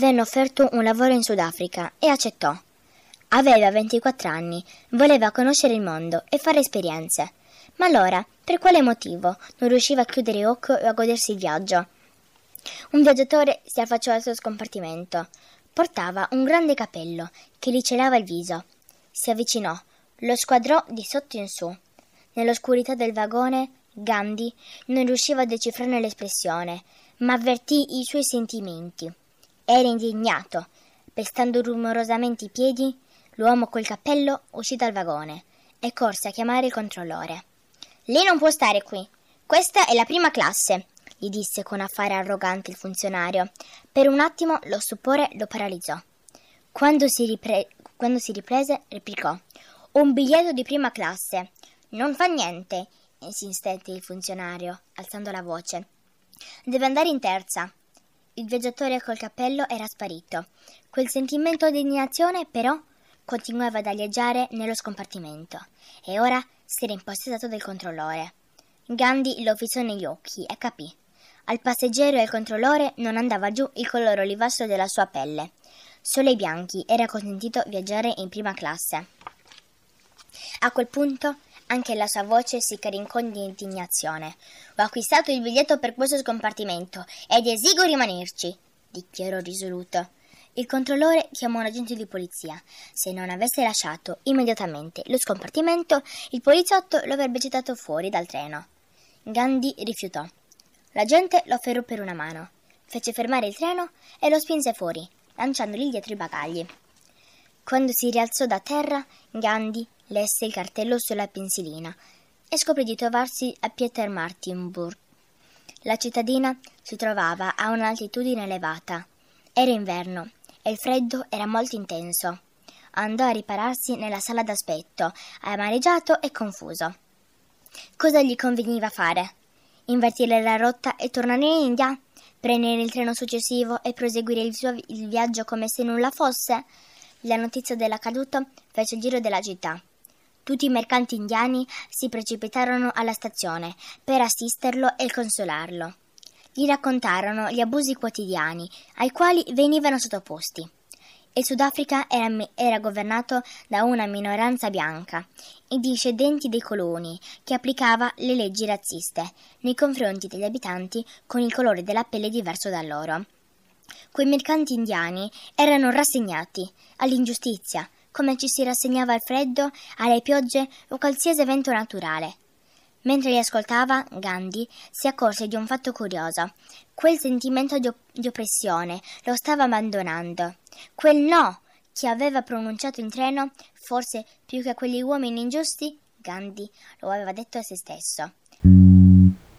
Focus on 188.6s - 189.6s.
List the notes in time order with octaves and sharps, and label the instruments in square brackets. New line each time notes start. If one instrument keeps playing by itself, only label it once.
[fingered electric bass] F#2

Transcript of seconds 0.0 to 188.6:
venne offerto un lavoro in Sudafrica e accettò. Aveva 24 anni, voleva conoscere il mondo e fare esperienze. Ma allora, per quale motivo non riusciva a chiudere occhio e a godersi il viaggio? Un viaggiatore si affacciò al suo scompartimento. Portava un grande cappello che gli celava il viso. Si avvicinò, lo squadrò di sotto in su. Nell'oscurità del vagone, Gandhi non riusciva a decifrarne l'espressione, ma avvertì i suoi sentimenti. Era indignato. Pestando rumorosamente i piedi, l'uomo col cappello uscì dal vagone e corse a chiamare il controllore. Lei non può stare qui. Questa è la prima classe, gli disse con affare arrogante il funzionario. Per un attimo lo stupore lo paralizzò. Quando si, ripre- quando si riprese, replicò: Un biglietto di prima classe. Non fa niente, insistette il funzionario, alzando la voce. Deve andare in terza. Il viaggiatore col cappello era sparito. Quel sentimento di indignazione, però, continuava ad aleggiare nello scompartimento e ora si era impossessato del controllore. Gandhi lo fissò negli occhi e capì. Al passeggero e al controllore non andava giù il colore olivastro della sua pelle. Solo ai bianchi era consentito viaggiare in prima classe. A quel punto anche la sua voce si carincò di indignazione. Ho acquistato il biglietto per questo scompartimento ed esigo rimanerci, dichiarò risoluto. Il controllore chiamò un agente di polizia. Se non avesse lasciato immediatamente lo scompartimento, il poliziotto lo avrebbe gettato fuori dal treno. Gandhi rifiutò. L'agente lo afferrò per una mano, fece fermare il treno e lo spinse fuori, lanciandogli dietro i bagagli. Quando si rialzò da terra, Gandhi lesse il cartello sulla pensilina e scoprì di trovarsi a Pietermartinburg. La cittadina si trovava a un'altitudine elevata. Era inverno e il freddo era molto intenso. Andò a ripararsi nella sala d'aspetto, amareggiato e confuso. Cosa gli conveniva fare? Invertire la rotta e tornare in India? Prendere il treno successivo e proseguire il suo il viaggio come se nulla fosse? La notizia dell'accaduto fece il giro della città. Tutti i mercanti indiani si precipitarono alla stazione per assisterlo e consolarlo gli raccontarono gli abusi quotidiani ai quali venivano sottoposti. Il Sudafrica era, era, governato da una minoranza bianca, i discendenti dei coloni, che applicava le leggi razziste nei confronti degli abitanti con il colore della pelle diverso da loro. Quei mercanti indiani erano rassegnati all'ingiustizia, come ci si rassegnava al freddo, alle piogge o qualsiasi evento naturale. Mentre li ascoltava, Gandhi si accorse di un fatto curioso. Quel sentimento di, op- di oppressione lo stava abbandonando. Quel no che aveva pronunciato in treno, forse più che a quegli uomini ingiusti, Gandhi lo aveva detto a se stesso.